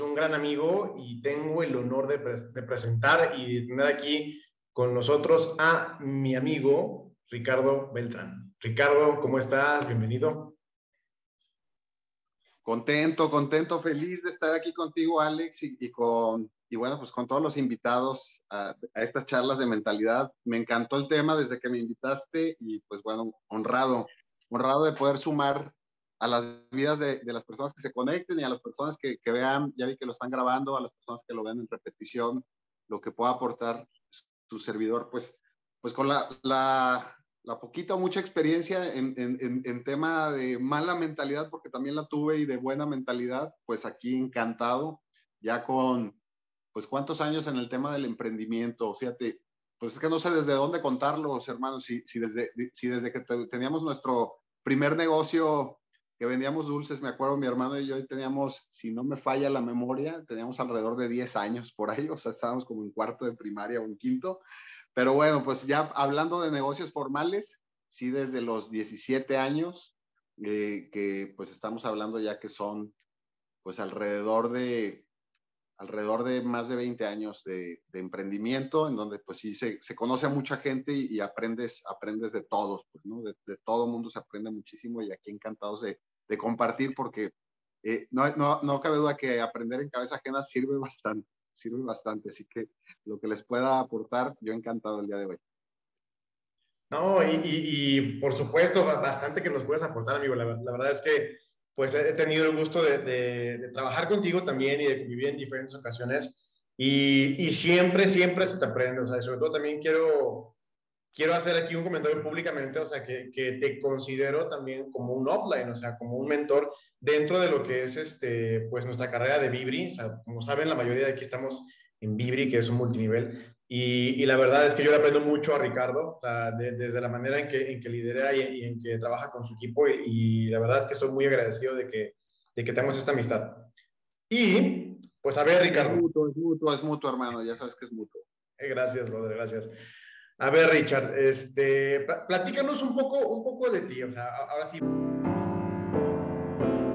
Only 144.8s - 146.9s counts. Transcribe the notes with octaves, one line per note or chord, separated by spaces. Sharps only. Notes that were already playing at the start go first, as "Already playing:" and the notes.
Already playing: C2 C3 E3 A3 D4
A1 G2 F3
G1 F2 D3 A3 C4
B1 B2 A3 C4 E4